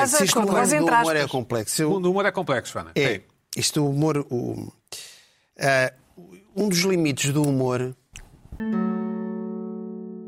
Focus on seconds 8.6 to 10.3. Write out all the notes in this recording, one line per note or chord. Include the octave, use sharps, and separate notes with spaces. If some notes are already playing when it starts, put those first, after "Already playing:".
Already playing: A3 A4
F#3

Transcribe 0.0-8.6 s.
rosa, Isto no cor-de-rosa mundo do entre humor é aspas. complexo. O Eu- do humor é complexo, Joana. É, isto o humor. o- ah, um dos limites do humor